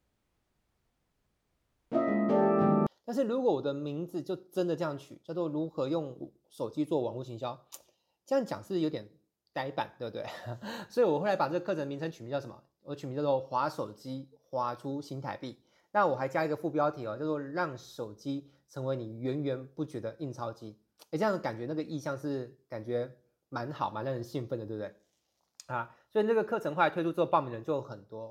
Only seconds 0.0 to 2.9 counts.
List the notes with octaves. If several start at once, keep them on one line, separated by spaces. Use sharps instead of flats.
A#3 C#4 E4 F4 D#5 E5
G#3
E3 A#3 G4 A4 D5
D#3 F#3 G#3 B3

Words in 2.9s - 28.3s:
但是如果我的名字就真的这样取，叫做“如何用手机做网络行销”。这样讲是有点呆板，对不对？所以我后来把这个课程名称取名叫什么？我取名叫做“滑手机滑出新台币”。那我还加一个副标题哦，叫做“让手机成为你源源不绝的印钞机”。哎，这样的感觉，那个意象是感觉蛮好，蛮让人兴奋的，对不对？啊，所以那个课程后来推出之后，报名人就很多。